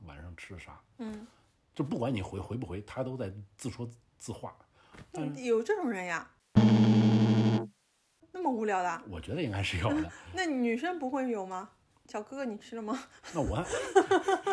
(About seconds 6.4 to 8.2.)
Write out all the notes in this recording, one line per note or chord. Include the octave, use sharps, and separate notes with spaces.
A#2 G#3 A3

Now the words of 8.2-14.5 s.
那么无聊的啊？我觉得应该是有的。那女生不会有吗？小哥哥，你吃了吗？那我，